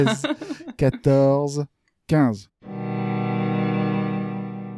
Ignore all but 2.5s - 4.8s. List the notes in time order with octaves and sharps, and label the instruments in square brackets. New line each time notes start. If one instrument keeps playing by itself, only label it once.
[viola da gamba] B2 D#3 G3